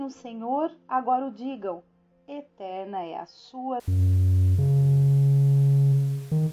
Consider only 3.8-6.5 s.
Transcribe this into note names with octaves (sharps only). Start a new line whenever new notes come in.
F#2
C#3
D#3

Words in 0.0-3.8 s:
o Senhor agora o digam, eterna é a sua